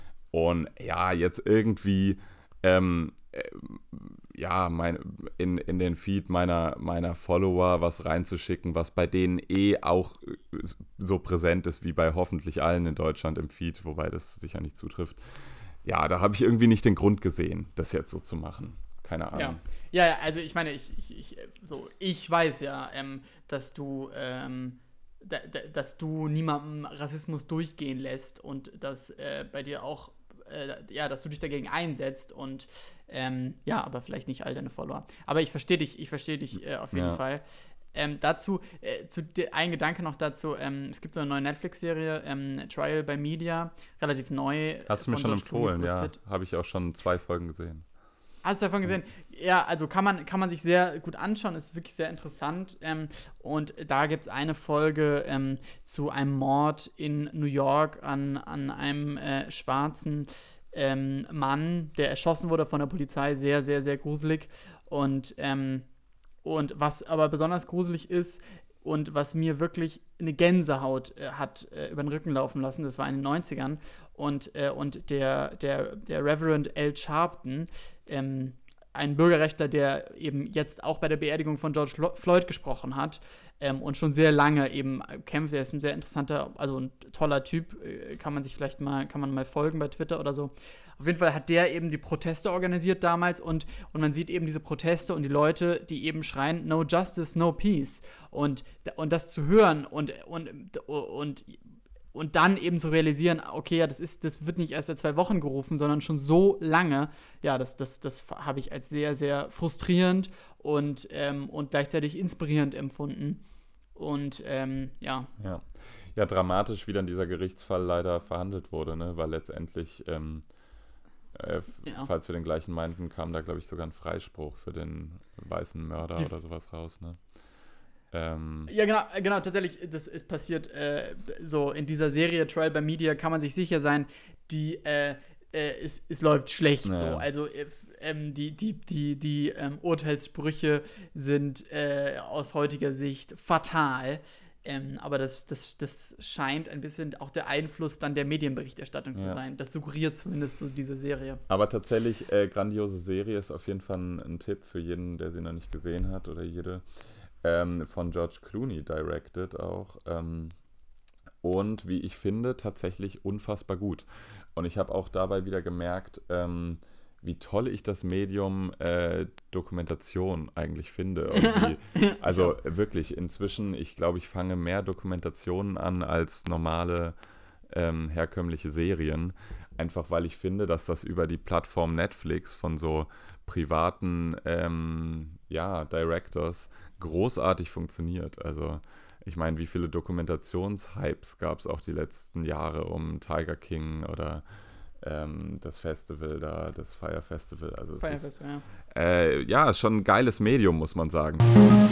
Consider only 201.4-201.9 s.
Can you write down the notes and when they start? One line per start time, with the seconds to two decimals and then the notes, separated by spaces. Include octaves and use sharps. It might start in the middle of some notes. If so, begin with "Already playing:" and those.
Already playing: A#2
201.56 G#3
201.70 G#3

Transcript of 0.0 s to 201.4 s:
Und ja, jetzt irgendwie ähm, äh, ja, mein, in, in den Feed meiner, meiner Follower was reinzuschicken, was bei denen eh auch äh, so präsent ist wie bei hoffentlich allen in Deutschland im Feed, wobei das sicher nicht zutrifft. Ja, da habe ich irgendwie nicht den Grund gesehen, das jetzt so zu machen. Keine Ahnung. Ja. ja, also ich meine, ich, ich, ich, äh, so, ich weiß ja, ähm, dass du, ähm, da, da, dass du niemandem Rassismus durchgehen lässt und dass äh, bei dir auch, äh, ja, dass du dich dagegen einsetzt und ähm, ja, aber vielleicht nicht all deine Follower. Aber ich verstehe dich, ich verstehe dich äh, auf jeden Ja. Fall. Ähm, dazu, äh, zu ein Gedanke noch dazu, ähm, es gibt so eine neue Netflix-Serie, ähm, Trial by Media, relativ neu. Hast du mir schon empfohlen, ja. Habe ich auch schon zwei Folgen gesehen. Hast du davon gesehen? Ja, also kann man, kann man sich sehr gut anschauen, ist wirklich sehr interessant. Ähm, und da gibt es eine Folge ähm, zu einem Mord in New York an, an einem äh, schwarzen ähm, Mann, der erschossen wurde von der Polizei. Sehr, sehr, sehr gruselig. Und, ähm, und was aber besonders gruselig ist, und was mir wirklich eine Gänsehaut äh, hat äh, über den Rücken laufen lassen, das war in den 90ern. Und, äh, und der, der, der Reverend L. Sharpton, ähm, ein Bürgerrechtler, der eben jetzt auch bei der Beerdigung von George Flo- Floyd gesprochen hat ähm, und schon sehr lange eben kämpft. Er ist ein sehr interessanter, also ein toller Typ, äh, kann man sich vielleicht mal, kann man mal folgen bei Twitter oder so. Auf jeden Fall hat der eben die Proteste organisiert damals und, und man sieht eben diese Proteste und die Leute, die eben schreien, no justice, no peace. Und, und das zu hören und, und, und, und dann eben zu realisieren, okay, ja, das ist, das wird nicht erst seit zwei Wochen gerufen, sondern schon so lange, ja, das, das, das habe ich als sehr, sehr frustrierend und, ähm, und gleichzeitig inspirierend empfunden. Und ähm, ja, Ja. ja, dramatisch, wie dann dieser Gerichtsfall leider verhandelt wurde, ne? weil letztendlich, ähm, äh, Ja. falls wir den gleichen meinten, kam da, glaube ich, sogar ein Freispruch für den weißen Mörder Die- oder sowas raus. Ne? Ähm, Ja, genau, äh, genau, tatsächlich, das ist passiert äh, so in dieser Serie Trial by Media kann man sich sicher sein, die, äh, äh, es, es läuft schlecht. Ja. So. Also äh, ähm, die, die, die, die ähm, Urteilssprüche sind äh, aus heutiger Sicht fatal. Ähm, aber das, das, das scheint ein bisschen auch der Einfluss dann der Medienberichterstattung zu Ja. sein. Das suggeriert zumindest so diese Serie. Aber tatsächlich, äh, grandiose Serie ist auf jeden Fall ein, ein Tipp für jeden, der sie noch nicht gesehen hat oder jede. Ähm, von George Clooney directed auch. Ähm, und wie ich finde, tatsächlich unfassbar gut. Und ich habe auch dabei wieder gemerkt, ähm, wie toll ich das Medium äh, Dokumentation eigentlich finde. Irgendwie. also wirklich, inzwischen, ich glaube, ich fange mehr Dokumentationen an als normale ähm, herkömmliche Serien. Einfach weil ich finde, dass das über die Plattform Netflix von so privaten ähm, ja, Directors großartig funktioniert. Also ich meine, wie viele Dokumentationshypes gab es auch die letzten Jahre um Tiger King oder ähm, das Festival da, das Fire Festival. Also es ist, Firefest, ja. äh, ja, ist schon ein geiles Medium, muss man sagen.